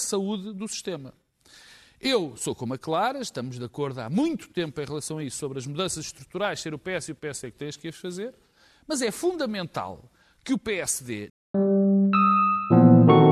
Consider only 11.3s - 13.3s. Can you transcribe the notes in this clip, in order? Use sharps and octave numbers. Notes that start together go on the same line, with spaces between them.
G3
D#6 E6
A#2 E3 F3 B3
D#3 C4 D#4 F#4 A4 C#6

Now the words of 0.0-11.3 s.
saúde do sistema. Eu sou como a Clara, estamos de acordo há muito tempo em relação a isso, sobre as mudanças estruturais, ser o PS e o PSD que tens que as fazer, mas é fundamental que o PSD